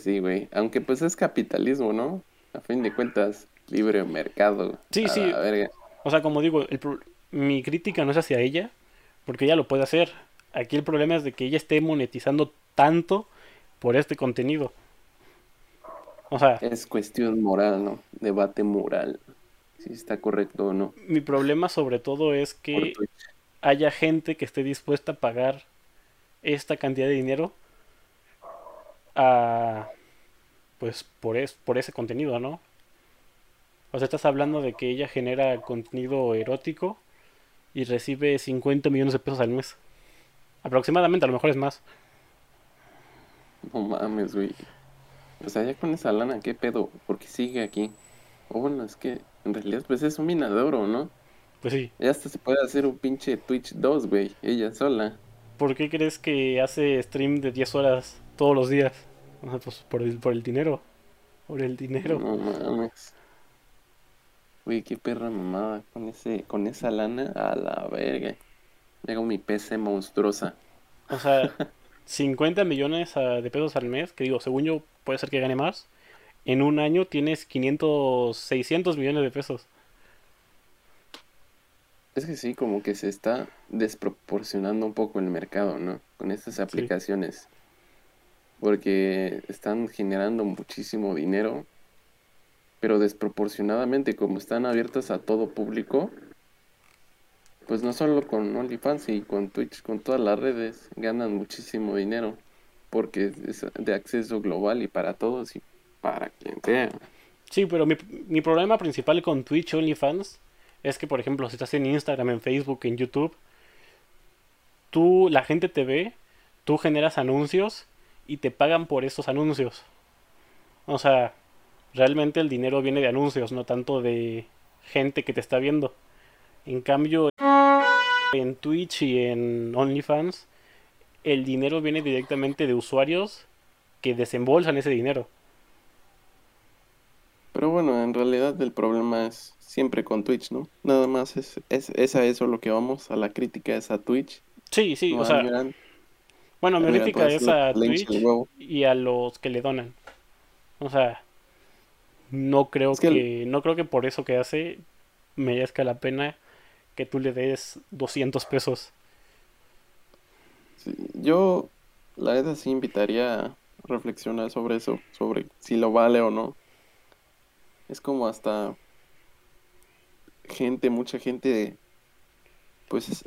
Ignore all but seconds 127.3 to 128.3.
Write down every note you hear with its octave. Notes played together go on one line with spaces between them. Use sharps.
C#4
B4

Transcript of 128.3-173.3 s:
en Twitch y en OnlyFans, el dinero viene directamente de usuarios que desembolsan ese dinero. Pero bueno, en realidad el problema es siempre con Twitch, ¿no? Nada más es, es, a eso lo que vamos, a la crítica es a Twitch. Sí, sí, o sea... bueno, mi crítica es a Twitch y a los que le donan. O sea, no creo que, no creo que por eso que hace merezca la pena que tú le des 200 pesos. yo la verdad sí invitaría a reflexionar sobre eso, sobre si lo vale o no. Es como hasta gente, mucha gente, pues